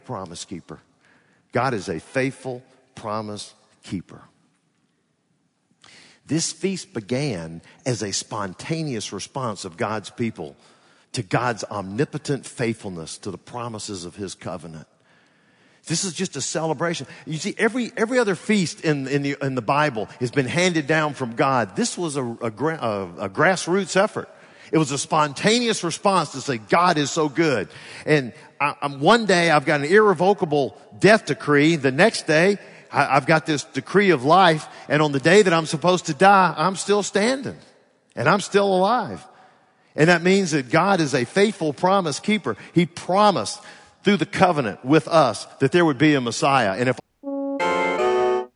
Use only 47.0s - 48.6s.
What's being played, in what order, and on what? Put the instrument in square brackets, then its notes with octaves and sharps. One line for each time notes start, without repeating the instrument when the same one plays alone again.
[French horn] C#4
[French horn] F#2 [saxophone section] F3 A4 C5
[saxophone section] A3 B3 D#5 [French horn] F#4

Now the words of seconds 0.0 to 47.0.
promise keeper. God is a faithful promise keeper. This feast began as a spontaneous response of God's people to God's omnipotent faithfulness to the promises of his covenant. This is just a celebration. You see, every, every other feast in, in, the, in the Bible has been handed down from God. This was a, a, a, a grassroots effort. It was a spontaneous response to say, God is so good. And I, I'm, one day I've got an irrevocable death decree. The next day I, I've got this decree of life. And on the day that I'm supposed to die, I'm still standing and I'm still alive. And that means that God is a faithful promise keeper. He promised through the covenant with us that there would be a Messiah. And if